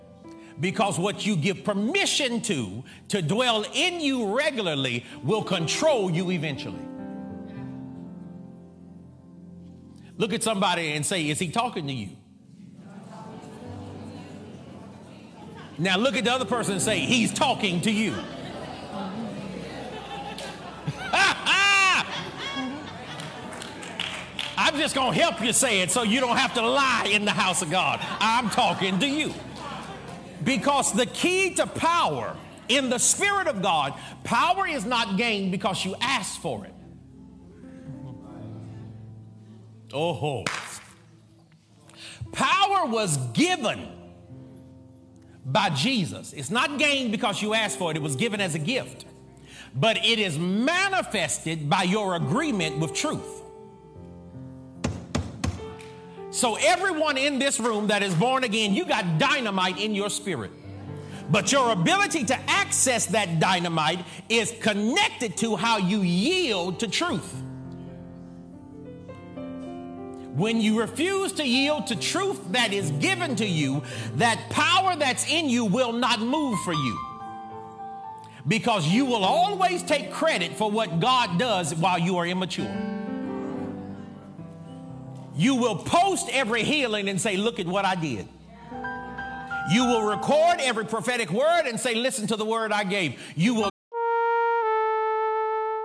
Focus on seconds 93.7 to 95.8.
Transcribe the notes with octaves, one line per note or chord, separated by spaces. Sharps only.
A#4
A4